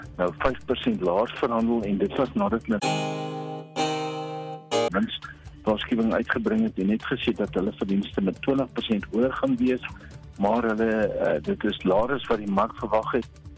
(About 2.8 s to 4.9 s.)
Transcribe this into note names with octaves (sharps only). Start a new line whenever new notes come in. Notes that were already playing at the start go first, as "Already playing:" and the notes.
C3 D#3 G#3 G#5
C3 D#3 C4 D#4
A#2 A#3 D#4 G#4